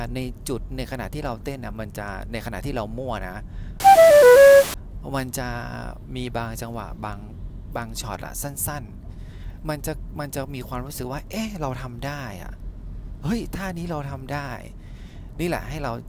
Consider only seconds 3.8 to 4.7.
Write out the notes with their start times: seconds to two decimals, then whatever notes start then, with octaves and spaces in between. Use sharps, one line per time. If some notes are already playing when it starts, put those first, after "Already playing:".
3.84 G5
3.96 E5
4.10 D5
4.23 B4
4.36 C#5